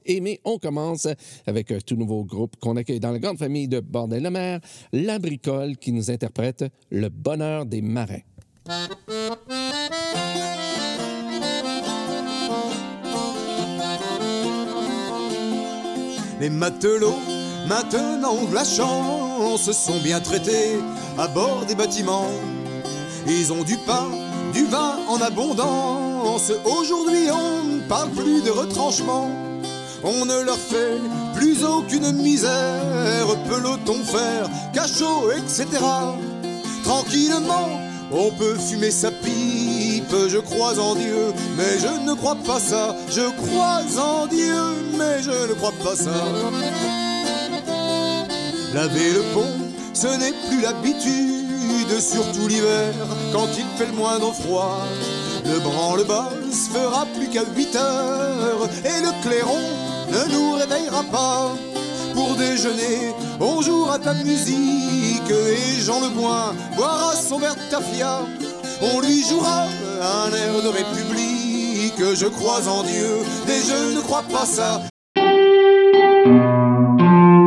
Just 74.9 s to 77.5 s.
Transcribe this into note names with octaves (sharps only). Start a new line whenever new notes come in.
G4
G4
B2
F3